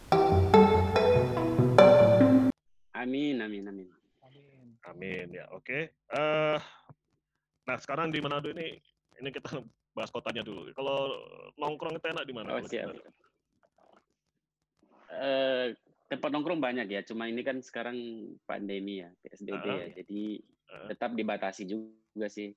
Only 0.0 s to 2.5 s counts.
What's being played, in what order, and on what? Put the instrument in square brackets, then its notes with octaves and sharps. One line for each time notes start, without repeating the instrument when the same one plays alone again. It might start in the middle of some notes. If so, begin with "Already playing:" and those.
[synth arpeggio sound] E3 [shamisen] G4
[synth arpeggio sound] F#2
[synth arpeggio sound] G3 [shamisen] A4
[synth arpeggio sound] F#2
[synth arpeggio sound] A3 [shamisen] B4
[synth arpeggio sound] B2
E4
B2
[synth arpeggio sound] F#3 [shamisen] D5
[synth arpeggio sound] A2
C4